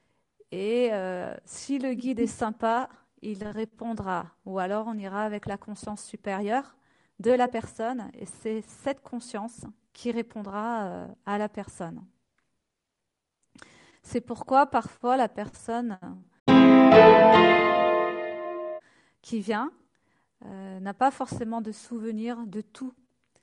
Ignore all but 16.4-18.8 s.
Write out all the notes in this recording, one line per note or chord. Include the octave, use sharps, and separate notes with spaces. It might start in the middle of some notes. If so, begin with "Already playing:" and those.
G#3 C4 E4
G#3 A3 A4 B4 E5
F4 D#5 F5